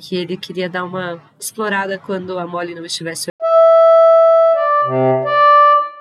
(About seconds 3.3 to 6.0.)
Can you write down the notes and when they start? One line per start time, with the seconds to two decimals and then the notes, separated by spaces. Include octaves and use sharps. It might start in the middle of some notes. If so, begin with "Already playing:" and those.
3.42 E5
4.55 D5
4.83 C3
5.24 D5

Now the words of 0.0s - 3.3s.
que ele queria dar uma explorada quando a Molly não estivesse